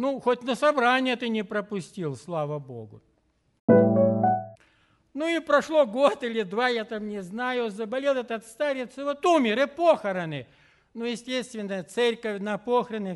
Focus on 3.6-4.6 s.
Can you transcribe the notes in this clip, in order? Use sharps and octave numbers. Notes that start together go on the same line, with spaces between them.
A2 G3 B4
C#5
F#5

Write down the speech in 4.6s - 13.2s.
Ну и прошло год или два, я там не знаю, заболел этот старец, и вот умер, и похороны. Ну, естественно, церковь на похороны